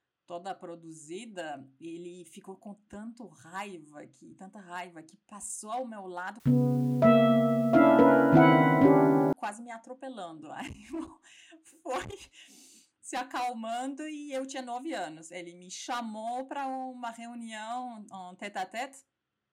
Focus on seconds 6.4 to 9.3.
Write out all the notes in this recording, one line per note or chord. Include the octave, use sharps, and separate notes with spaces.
C#3 B3
A#3 E5
C#4 D4 E4 E5 F5
C#4 A#4 B4
D#3 C4 E4 F#5
C#4 D4 G4